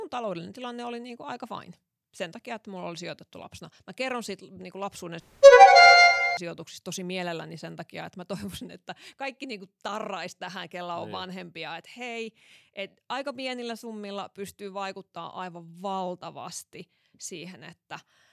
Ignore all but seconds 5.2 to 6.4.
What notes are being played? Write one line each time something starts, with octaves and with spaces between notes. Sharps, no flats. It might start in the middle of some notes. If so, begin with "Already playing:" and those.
C#5
B4
G5
F#5
F5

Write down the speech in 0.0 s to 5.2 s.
mun taloudellinen tilanne oli niin kuin aika fine sen takia, että mulla oli sijoitettu lapsena. Mä kerron siitä niin kuin lapsuuden